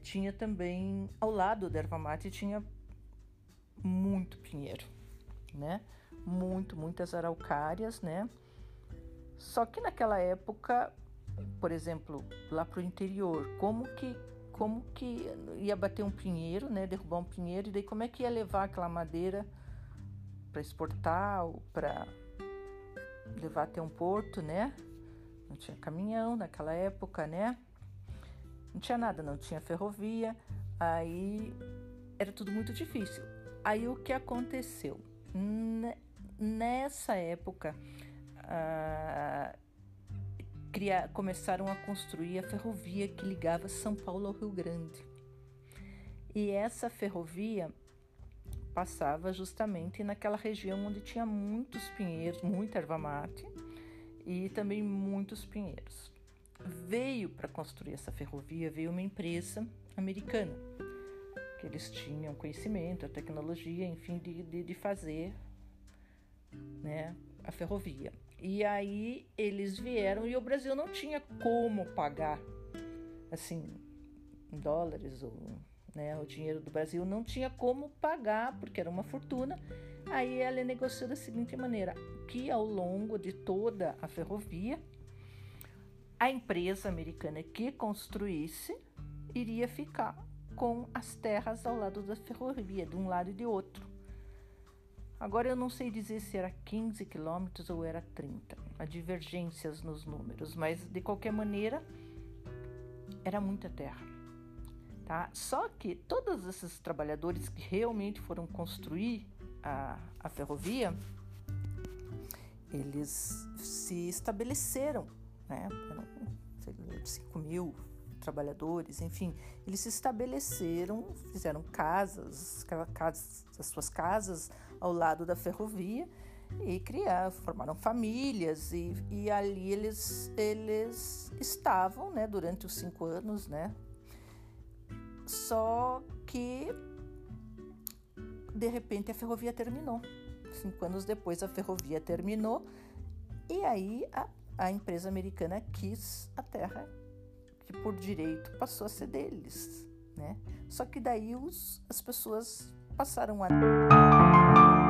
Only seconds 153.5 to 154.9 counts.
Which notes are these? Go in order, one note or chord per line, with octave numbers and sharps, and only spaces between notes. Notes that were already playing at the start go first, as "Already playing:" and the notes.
Already playing: D2 D3
A3
D2 D#6
D6
F3
C6
D2
D6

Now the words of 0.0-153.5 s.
tinha também, ao lado da erva mate, tinha muito pinheiro, né? Muito, muitas araucárias, né? Só que naquela época, por exemplo, lá para o interior, como que como que ia bater um pinheiro, né? Derrubar um pinheiro e daí como é que ia levar aquela madeira para exportar ou para levar até um porto, né? Não tinha caminhão naquela época, né? Não tinha nada, não tinha ferrovia. Aí era tudo muito difícil. Aí o que aconteceu? Nessa época, ah, começaram a construir a ferrovia que ligava São Paulo ao Rio Grande. E essa ferrovia passava justamente naquela região onde tinha muitos pinheiros, muita erva mate e também muitos pinheiros. Veio para construir essa ferrovia, veio uma empresa americana, que eles tinham conhecimento, a tecnologia, enfim, de, de, de fazer né, a ferrovia. E aí eles vieram e o Brasil não tinha como pagar, assim, em dólares ou né, o dinheiro do Brasil não tinha como pagar porque era uma fortuna. Aí ela negociou da seguinte maneira: que ao longo de toda a ferrovia, a empresa americana que construísse iria ficar com as terras ao lado da ferrovia, de um lado e de outro. Agora eu não sei dizer se era 15 quilômetros ou era 30. Há divergências nos números, mas de qualquer maneira era muita terra. Tá? Só que todos esses trabalhadores que realmente foram construir a, a ferrovia, eles se estabeleceram, né? Eram 5 mil trabalhadores, enfim, eles se estabeleceram, fizeram casas, casas, as suas casas ao lado da ferrovia e criaram, formaram famílias e, e ali eles, eles estavam, né, durante os cinco anos, né, só que de repente a ferrovia terminou. Cinco anos depois a ferrovia terminou e aí a, a empresa americana quis a terra que por direito passou a ser deles, né? Só que daí os, as pessoas passaram a